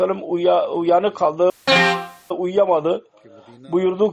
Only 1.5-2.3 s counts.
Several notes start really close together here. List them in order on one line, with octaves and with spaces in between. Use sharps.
C4 F3 G4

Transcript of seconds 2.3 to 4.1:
uyuyamadı buyurdu